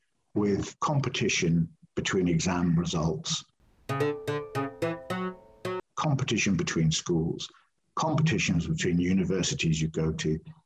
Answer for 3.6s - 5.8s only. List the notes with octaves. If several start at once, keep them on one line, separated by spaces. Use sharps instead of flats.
C#3
D3
D3
C#3
E3
F#3
F#3